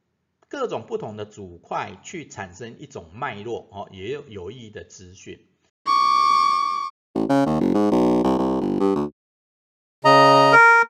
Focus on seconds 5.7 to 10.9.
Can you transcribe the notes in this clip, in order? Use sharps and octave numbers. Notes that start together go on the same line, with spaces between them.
C#6 D6
A1
C#3
D#2
F#1
G#2
B1
C2
C2
G1
G2
D2
C#3 D#5 A#5
A#4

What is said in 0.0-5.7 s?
各种不同的组块去产生一种脉络哦，也有有益的资讯